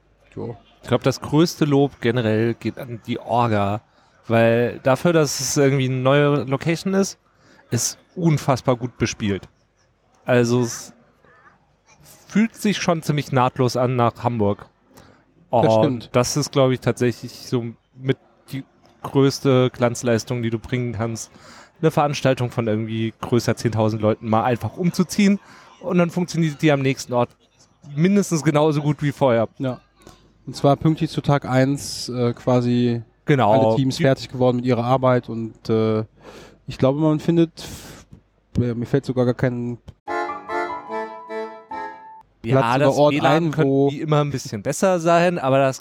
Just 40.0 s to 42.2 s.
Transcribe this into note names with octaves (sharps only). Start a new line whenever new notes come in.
D4 F4 A4 E5 G#5
D6
D4 F4 A4 E5 C6
B5
A3 E4 A4 E5
A3 E4 A4 E5
C4 E4 G#4 A5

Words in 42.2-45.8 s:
Ja, Platz das Ort WLAN ein, wo- die immer ein bisschen besser sein, aber das